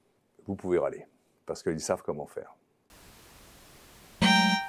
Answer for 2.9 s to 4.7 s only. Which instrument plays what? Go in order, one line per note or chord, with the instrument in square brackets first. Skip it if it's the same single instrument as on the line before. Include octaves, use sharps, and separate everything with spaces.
[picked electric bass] F#3 G#3 A3 [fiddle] G5 A#5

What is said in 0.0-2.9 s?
vous pouvez râler. Parce qu'ils savent comment faire.